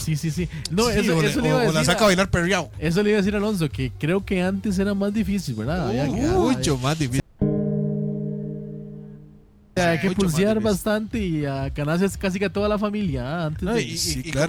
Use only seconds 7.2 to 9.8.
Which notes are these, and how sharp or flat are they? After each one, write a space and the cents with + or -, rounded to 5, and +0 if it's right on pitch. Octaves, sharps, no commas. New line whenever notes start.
D3 +40 G#3 -15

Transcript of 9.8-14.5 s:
sea, hay que pulsear bastante y a canales casi que a toda la familia. ah, Antes No, de- y, y- Sí, y claro.